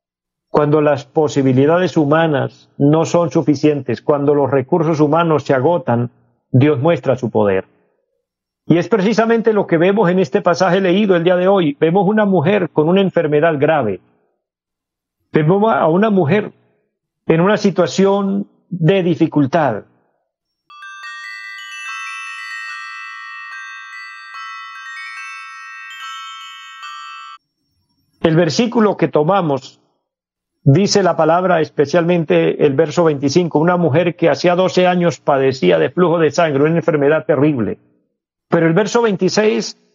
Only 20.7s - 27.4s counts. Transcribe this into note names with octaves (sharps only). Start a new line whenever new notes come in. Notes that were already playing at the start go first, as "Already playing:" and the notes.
Already playing: D6 F#6
G6
D6 F#6 A#6
B6
B6
F#7
E7
C#6 E6 G6 E7
E7
D7
E7
A#6
B6
A#6
D6 F#6
C#6 G6
B6
C#6 E6 G6
G6
A#6
C#7
D7
C#6 G6 E7
G7
C#6 E6 G6 F#7
G7
G7
F#7
D6 F#6 G7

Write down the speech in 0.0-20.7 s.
Cuando las posibilidades humanas no son suficientes, cuando los recursos humanos se agotan, Dios muestra su poder. Y es precisamente lo que vemos en este pasaje leído el día de hoy. Vemos una mujer con una enfermedad grave. Vemos a una mujer en una situación de dificultad.